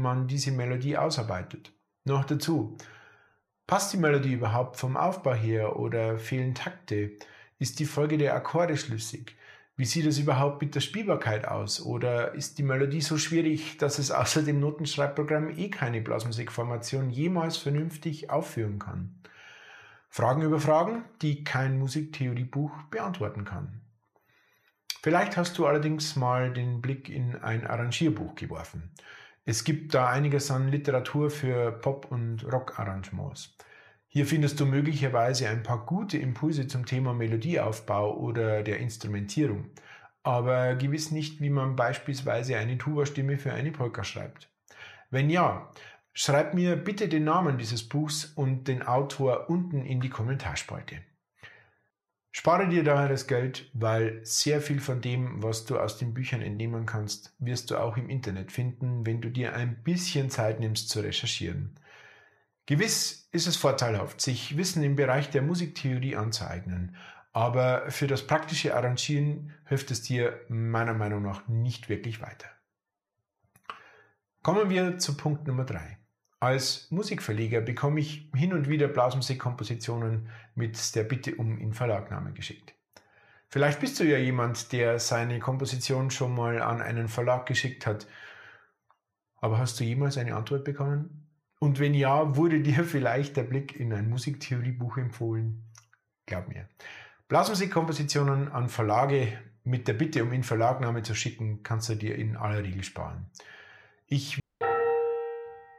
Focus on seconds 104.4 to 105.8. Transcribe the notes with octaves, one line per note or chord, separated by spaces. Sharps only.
A#4 G5 E6 A#6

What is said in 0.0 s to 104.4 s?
man diese Melodie ausarbeitet. Noch dazu, passt die Melodie überhaupt vom Aufbau her oder fehlen Takte? Ist die Folge der Akkorde schlüssig? Wie sieht es überhaupt mit der Spielbarkeit aus? Oder ist die Melodie so schwierig, dass es außer dem Notenschreibprogramm eh keine Blasmusikformation jemals vernünftig aufführen kann? Fragen über Fragen, die kein Musiktheoriebuch beantworten kann. Vielleicht hast du allerdings mal den Blick in ein Arrangierbuch geworfen. Es gibt da einiges an Literatur für Pop- und Rock-Arrangements. Hier findest du möglicherweise ein paar gute Impulse zum Thema Melodieaufbau oder der Instrumentierung, aber gewiss nicht, wie man beispielsweise eine Tuba-Stimme für eine Polka schreibt. Wenn ja, schreib mir bitte den Namen dieses Buchs und den Autor unten in die Kommentarspalte. Spare dir daher das Geld, weil sehr viel von dem, was du aus den Büchern entnehmen kannst, wirst du auch im Internet finden, wenn du dir ein bisschen Zeit nimmst zu recherchieren. Gewiss ist es vorteilhaft, sich Wissen im Bereich der Musiktheorie anzueignen, aber für das praktische Arrangieren hilft es dir meiner Meinung nach nicht wirklich weiter. Kommen wir zu Punkt Nummer drei. Als Musikverleger bekomme ich hin und wieder Blasmusikkompositionen mit der Bitte um Inverlagnahme geschickt. Vielleicht bist du ja jemand, der seine Komposition schon mal an einen Verlag geschickt hat. Aber hast du jemals eine Antwort bekommen? Und wenn ja, wurde dir vielleicht der Blick in ein Musiktheoriebuch empfohlen? Glaub mir. Blasmusikkompositionen an Verlage mit der Bitte um in Verlagnahme zu schicken, kannst du dir in aller Regel sparen. Ich